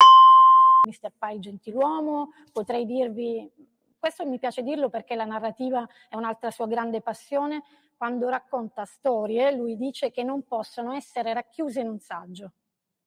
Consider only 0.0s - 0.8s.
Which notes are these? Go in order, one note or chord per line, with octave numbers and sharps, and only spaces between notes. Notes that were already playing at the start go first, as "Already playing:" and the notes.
C6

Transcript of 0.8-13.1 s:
Mr. Pye Gentiluomo. Potrei dirvi, questo mi piace dirlo perché la narrativa è un'altra sua grande passione. Quando racconta storie, lui dice che non possono essere racchiuse in un saggio.